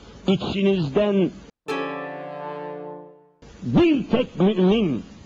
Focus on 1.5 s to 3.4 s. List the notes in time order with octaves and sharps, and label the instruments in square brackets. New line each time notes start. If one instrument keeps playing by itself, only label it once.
[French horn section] D3 F3 [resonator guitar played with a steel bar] C#4 G4 A4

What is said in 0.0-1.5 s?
içinizden